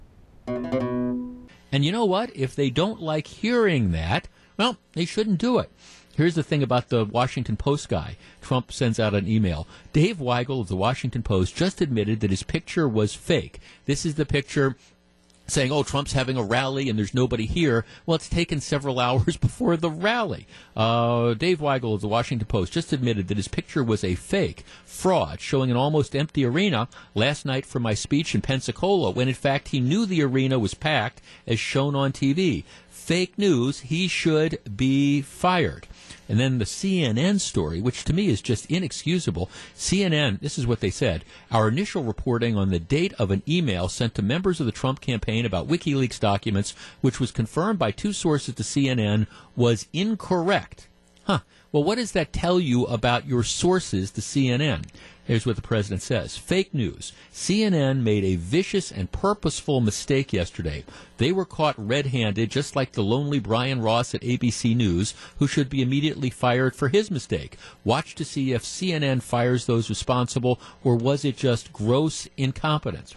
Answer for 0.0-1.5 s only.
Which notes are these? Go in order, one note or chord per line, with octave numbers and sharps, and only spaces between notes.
B2
E2
E3
C3
B2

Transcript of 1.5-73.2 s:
And you know what? If they don't like hearing that, well, they shouldn't do it. Here's the thing about the Washington Post guy. Trump sends out an email. Dave Weigel of the Washington Post just admitted that his picture was fake. This is the picture saying, oh, Trump's having a rally and there's nobody here. Well, it's taken several hours before the rally. Uh, Dave Weigel of the Washington Post just admitted that his picture was a fake fraud, showing an almost empty arena last night for my speech in Pensacola, when in fact he knew the arena was packed as shown on TV. Fake news, he should be fired. And then the CNN story, which to me is just inexcusable. CNN, this is what they said. Our initial reporting on the date of an email sent to members of the Trump campaign about WikiLeaks documents, which was confirmed by two sources to CNN, was incorrect. Huh. Well, what does that tell you about your sources, the CNN? Here's what the president says. Fake news. CNN made a vicious and purposeful mistake yesterday. They were caught red-handed, just like the lonely Brian Ross at ABC News, who should be immediately fired for his mistake. Watch to see if CNN fires those responsible, or was it just gross incompetence?